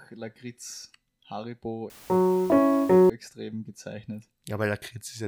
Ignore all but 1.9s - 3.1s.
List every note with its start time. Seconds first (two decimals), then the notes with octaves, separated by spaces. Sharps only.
2.10 F#3
2.50 C#4 E4
2.89 F#3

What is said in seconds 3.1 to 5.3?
extrem gezeichnet. Ja, weil Lakritz ist ja